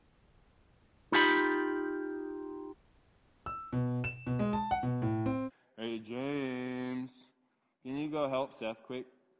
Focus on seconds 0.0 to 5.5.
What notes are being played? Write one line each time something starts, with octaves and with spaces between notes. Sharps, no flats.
D#4 F4 G4 F#5 B5
E6
B2
E7
B2
G#3
A5
F#5
B2
A2
C4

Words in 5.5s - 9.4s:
Hey, James, can you go help Seth quick?